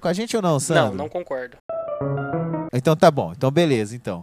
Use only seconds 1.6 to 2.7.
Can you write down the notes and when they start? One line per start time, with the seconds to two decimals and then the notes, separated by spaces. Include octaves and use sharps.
1.69 E5
1.88 D5
2.01 C#3
2.17 F5
2.33 E3
2.53 D#4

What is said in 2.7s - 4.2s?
Então tá bom, então beleza, então.